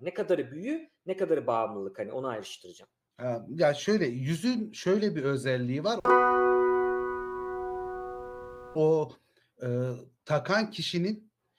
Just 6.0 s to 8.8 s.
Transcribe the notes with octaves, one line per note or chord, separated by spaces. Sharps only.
B3 F#4 B4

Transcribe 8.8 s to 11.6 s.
O e, takan kişinin